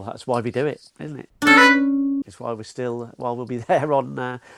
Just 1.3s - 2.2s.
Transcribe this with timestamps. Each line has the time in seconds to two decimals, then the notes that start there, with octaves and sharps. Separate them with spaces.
1.42 C#4 D4 A4
1.57 B4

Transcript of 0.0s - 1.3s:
That's why we do it, isn't it?